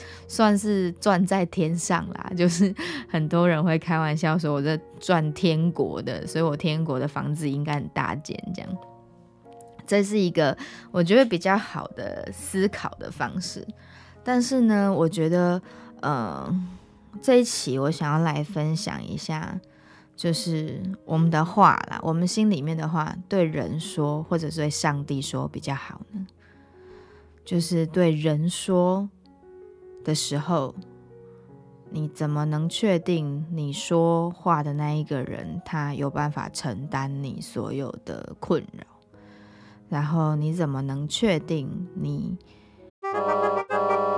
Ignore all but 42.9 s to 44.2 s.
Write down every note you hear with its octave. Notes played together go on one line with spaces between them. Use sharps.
G4
G#2 G3 F4 G#4
D#4 G4
F4 G#4
G4 A#4
G#2 G3 G#4 C5
G4 A#4